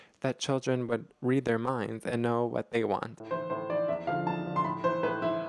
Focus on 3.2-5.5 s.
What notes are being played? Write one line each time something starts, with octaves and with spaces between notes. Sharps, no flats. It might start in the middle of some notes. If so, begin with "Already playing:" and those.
Already playing: A2
E3 C5
A2 C5
E3 D5
E2 E5
D3 F3 F5
E2 A5
D3 F3
C6
A2 B5
E3 C5
A2 B4
E3 E4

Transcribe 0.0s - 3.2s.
that children would read their minds and know what they want.